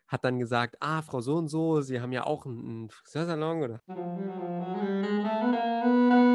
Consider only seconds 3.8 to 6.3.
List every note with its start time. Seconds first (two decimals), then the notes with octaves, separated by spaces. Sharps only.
3.89 F#3
3.95 F3
4.15 G3
4.27 F#3
4.38 F3
4.60 F#3
4.74 G#3
4.81 G3
5.03 G#3
5.19 G#3
5.24 A3
5.41 B3
5.52 A#3
5.82 B3
6.10 B3